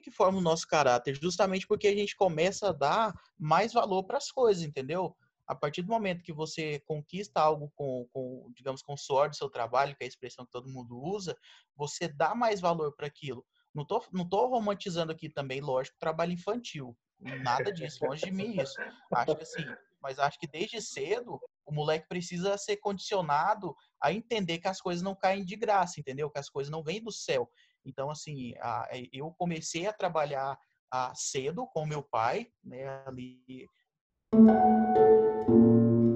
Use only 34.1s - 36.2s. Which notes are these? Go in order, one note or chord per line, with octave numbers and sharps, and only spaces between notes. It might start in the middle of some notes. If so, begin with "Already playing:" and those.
A3
F#5
A4
A#2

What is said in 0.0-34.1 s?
que forma o nosso caráter? Justamente porque a gente começa a dar mais valor para as coisas, entendeu? A partir do momento que você conquista algo com, com, digamos, com suor do seu trabalho, que é a expressão que todo mundo usa, você dá mais valor para aquilo. Não tô, não tô romantizando aqui também, lógico, trabalho infantil. Nada disso, longe de mim isso. Acho que assim, mas acho que desde cedo o moleque precisa ser condicionado a entender que as coisas não caem de graça, entendeu? Que as coisas não vêm do céu. Então, assim, a, eu comecei a trabalhar a, cedo com meu pai, né, ali